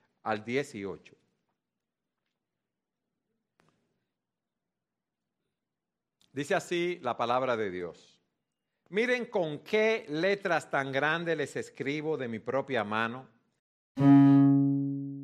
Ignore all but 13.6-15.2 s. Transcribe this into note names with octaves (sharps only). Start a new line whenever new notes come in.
C#3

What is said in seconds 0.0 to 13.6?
al 18. Dice así la palabra de Dios. Miren con qué letras tan grandes les escribo de mi propia mano.